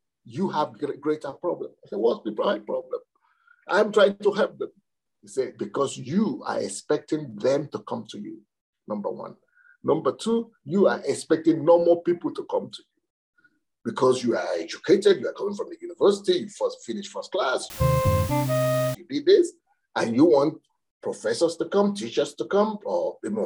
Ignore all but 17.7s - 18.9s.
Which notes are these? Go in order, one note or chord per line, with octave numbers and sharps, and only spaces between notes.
D#2 C3 D#3 C5
F2 G#2 D3
C3 D4
D#5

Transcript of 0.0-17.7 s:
you have greater problem. I said, what's the problem? I'm trying to help them. He said, because you are expecting them to come to you, number one. Number two, you are expecting normal people to come to you because you are educated, you are coming from the university, you first finished first class,